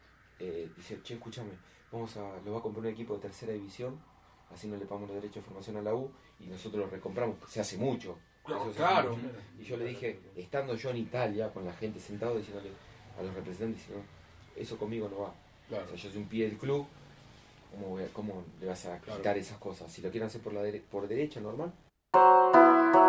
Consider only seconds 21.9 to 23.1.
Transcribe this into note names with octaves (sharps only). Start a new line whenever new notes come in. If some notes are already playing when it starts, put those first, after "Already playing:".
F#3 C5
B3 E4
F#3